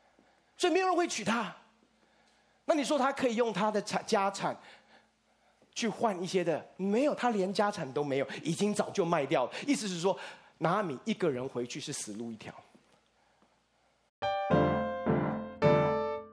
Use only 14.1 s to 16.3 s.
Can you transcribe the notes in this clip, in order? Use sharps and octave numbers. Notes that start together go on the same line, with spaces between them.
D5 G5
F1 F2 D3 G3 D4 C5 F5
F1 F2 D3 G3 D4
F1 F2 D3 G3 D4 A4 D5